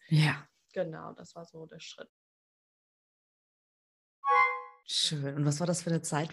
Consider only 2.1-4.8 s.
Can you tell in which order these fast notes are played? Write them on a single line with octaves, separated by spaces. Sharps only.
C#6 G#5 B4 C6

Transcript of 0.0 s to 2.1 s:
Ja, Genau, das war so der Schritt.